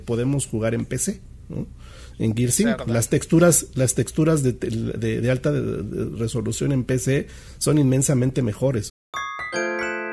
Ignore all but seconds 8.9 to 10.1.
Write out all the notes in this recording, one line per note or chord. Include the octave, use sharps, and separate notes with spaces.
C#6 D#6 G#6 C7
B6
A3 F4 C5 G6 G#6 D7
F#6 B6 C#7 E7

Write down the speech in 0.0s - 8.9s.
podemos jugar en PC. En Gears 5, las texturas, las texturas de, de, alta resolución en PC son inmensamente mejores.